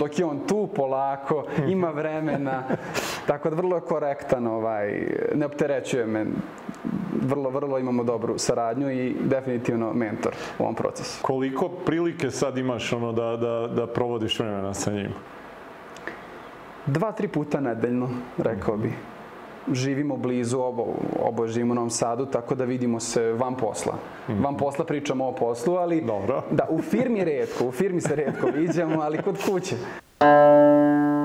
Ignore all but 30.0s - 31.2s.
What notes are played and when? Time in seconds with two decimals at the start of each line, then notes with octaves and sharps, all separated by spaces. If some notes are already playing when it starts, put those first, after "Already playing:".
30.21 D3